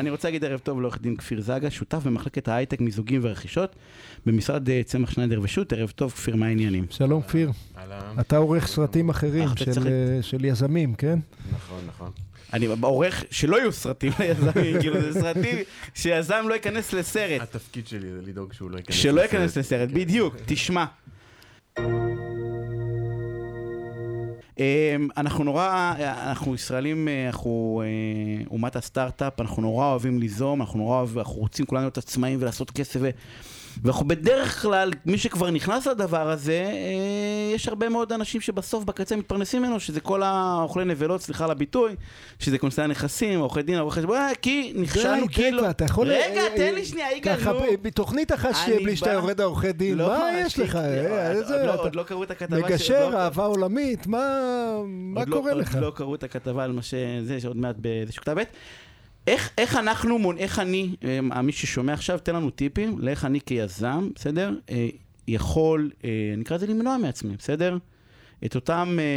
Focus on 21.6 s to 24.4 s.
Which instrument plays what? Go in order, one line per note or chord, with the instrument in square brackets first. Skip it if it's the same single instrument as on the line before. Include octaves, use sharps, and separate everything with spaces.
[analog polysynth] G#1 A#2 F4 A#4 D#5 A#6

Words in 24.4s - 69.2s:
אנחנו נורא, אנחנו ישראלים, אנחנו אה, אומת הסטארט-אפ, אנחנו נורא אוהבים ליזום, אנחנו נורא אוהבים, אנחנו רוצים כולנו להיות עצמאים ולעשות כסף. ואנחנו בדרך כלל, מי שכבר נכנס לדבר הזה, אה, יש הרבה מאוד אנשים שבסוף בקצה מתפרנסים ממנו, שזה כל האוכלי נבלות, סליחה על הביטוי, שזה כונסי הנכסים, עורכי דין, עורכי חשבון, כי נכשלנו כאילו... אתה יכול... רגע, תן לי שנייה, יגאל, נו. בתוכנית אחת שיהיה בלי שאתה יורד עורכי דין, לא מה יש לך? עוד לא קראו את הכתבה מגשר, אהבה עולמית, מה קורה לך? עוד לא קראו את הכתבה על מה שזה, שעוד מעט באיזשהו כתב ב'. איך, איך אנחנו, איך אני, אה, מי ששומע עכשיו, תן לנו טיפים לאיך אני כיזם, בסדר? אה, יכול, אה, אני אקרא לזה למנוע מעצמי, בסדר? את אותם,